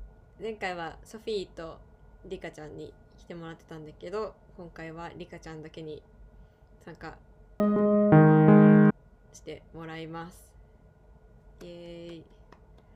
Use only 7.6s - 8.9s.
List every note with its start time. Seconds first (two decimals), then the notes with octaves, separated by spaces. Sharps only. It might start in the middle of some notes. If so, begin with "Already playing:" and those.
Already playing: G#3 D#5
7.76 G#3
8.12 D#3
8.48 G#3